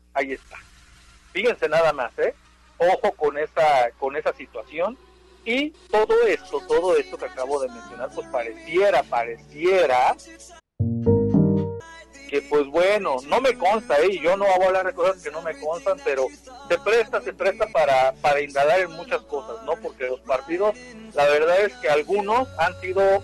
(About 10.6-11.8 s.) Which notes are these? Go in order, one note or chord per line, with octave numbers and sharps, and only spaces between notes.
A#2
G#1 A#4
G2 D#3